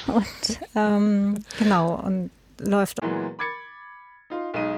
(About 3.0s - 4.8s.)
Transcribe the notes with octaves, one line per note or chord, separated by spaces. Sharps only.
A#2 E3 F#3 G#3 B3
B5 D6 G#6 A6 C#7
D#4 F4 C6
B1 G#3 D#4 D#7